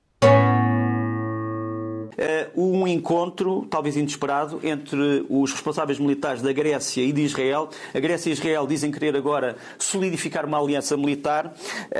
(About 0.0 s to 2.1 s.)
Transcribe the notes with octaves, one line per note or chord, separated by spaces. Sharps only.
A2 B3 C#4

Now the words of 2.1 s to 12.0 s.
uh, um encontro, talvez inesperado, entre os responsáveis militares da Grécia e de Israel. A Grécia e Israel dizem querer agora solidificar uma aliança militar.